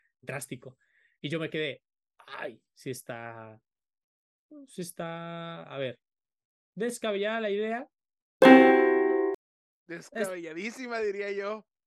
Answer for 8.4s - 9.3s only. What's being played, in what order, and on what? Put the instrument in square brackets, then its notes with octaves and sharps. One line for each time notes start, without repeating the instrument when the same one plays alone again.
[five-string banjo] C4 C5 [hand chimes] E4 F#4 G4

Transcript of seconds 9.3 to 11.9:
Descabelladísima, diría yo.